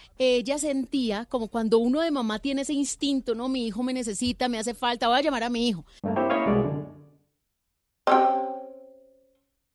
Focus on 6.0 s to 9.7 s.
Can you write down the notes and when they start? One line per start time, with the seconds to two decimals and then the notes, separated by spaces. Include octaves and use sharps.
6.04 G2 A3 A#3
6.16 C4 E4 G4 C5 C#5
6.30 A#3 C#4 E4 C#5 D#5 F5
6.46 C2 B2 G#3 D5
6.64 F#2 D3
8.07 C4 C#4 G4